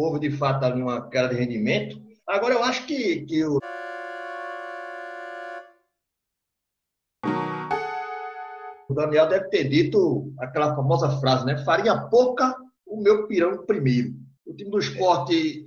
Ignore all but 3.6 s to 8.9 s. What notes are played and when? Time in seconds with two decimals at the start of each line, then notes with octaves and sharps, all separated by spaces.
3.61 F4 F#4 C#5 D5
7.23 B2 D#3 F#3
7.71 G#4 A4 F#5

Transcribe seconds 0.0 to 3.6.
houve de fato ali uma queda de rendimento. Agora eu acho que, que o